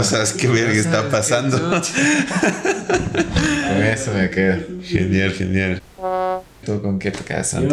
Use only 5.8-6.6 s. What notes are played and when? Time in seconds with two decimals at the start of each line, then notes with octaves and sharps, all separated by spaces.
6.00 F#3